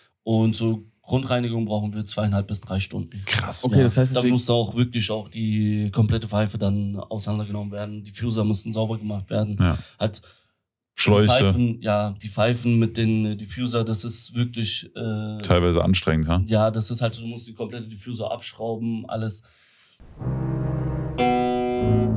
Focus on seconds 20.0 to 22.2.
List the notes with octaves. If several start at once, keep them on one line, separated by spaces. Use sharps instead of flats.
C2 D#3 E3
B2
A1 E2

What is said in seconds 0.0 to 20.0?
Und so Grundreinigung brauchen wir zweieinhalb bis drei Stunden. Krass. Okay, das heißt, da muss auch wirklich auch die komplette Pfeife dann auseinandergenommen werden. Die Fuser müssen sauber gemacht werden. Ja. Halt die Schläuche, Pfeifen, ja, die Pfeifen mit den Diffuser, das ist wirklich, äh, teilweise anstrengend, ha? ja, das ist halt, so, du musst die komplette Diffuser abschrauben, alles.